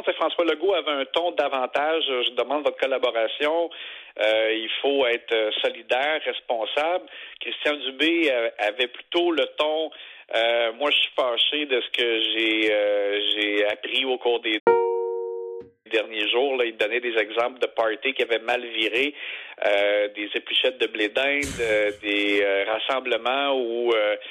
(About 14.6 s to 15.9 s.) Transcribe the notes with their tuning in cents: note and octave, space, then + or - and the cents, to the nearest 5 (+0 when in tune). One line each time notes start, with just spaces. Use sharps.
F#4 +0 A#4 +0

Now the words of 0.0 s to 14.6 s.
François Legault avait un ton davantage, je demande votre collaboration, euh, il faut être solidaire, responsable. Christian Dubé euh, avait plutôt le ton euh, moi, je suis fâché de ce que j'ai euh, j'ai appris au cours des